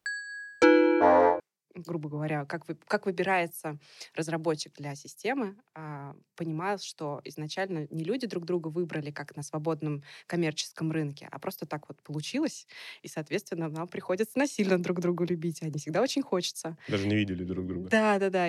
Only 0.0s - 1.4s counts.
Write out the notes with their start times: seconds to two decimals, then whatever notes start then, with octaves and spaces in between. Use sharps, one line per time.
0.06 G#6
0.62 D#4 F4 B4
1.01 F2